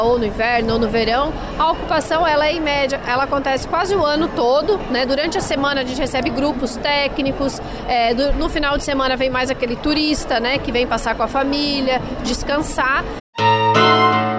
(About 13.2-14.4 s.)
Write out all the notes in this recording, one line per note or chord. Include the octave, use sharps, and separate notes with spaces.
A2 A#5
A3 D#4 F#4 A4 C6
A2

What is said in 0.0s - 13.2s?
ou no inverno ou no verão, a ocupação ela é em média, ela acontece quase o ano todo, né? Durante a semana a gente recebe grupos técnicos, é, do, no final de semana vem mais aquele turista, né? Que vem passar com a família, descansar.